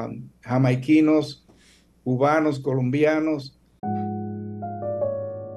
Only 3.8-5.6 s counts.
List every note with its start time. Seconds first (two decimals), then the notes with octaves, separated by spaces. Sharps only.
3.83 G#2 F3 G#3 F#5
4.62 F5
4.82 D5
5.01 C#5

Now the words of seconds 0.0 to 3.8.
jamaiquinos, cubanos, colombianos,